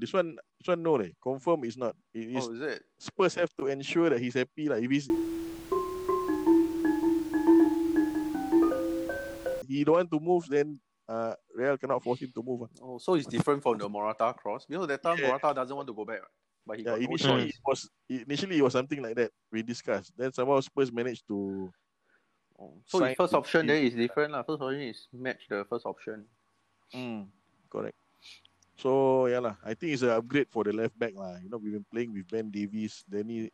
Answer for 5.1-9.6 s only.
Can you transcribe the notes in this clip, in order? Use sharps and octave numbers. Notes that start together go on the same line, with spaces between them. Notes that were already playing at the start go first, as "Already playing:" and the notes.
Already playing: E4
F#4
F#4
D#4
E4
D#4
E4
D#4
E4
D#4
D#4
D#4
C#4
E4
A4
C5
C#5
C5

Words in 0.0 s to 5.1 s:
this one this one no leh. Confirm is not. It is Oh, is it? Spurs have to ensure that he's happy. Like if he's,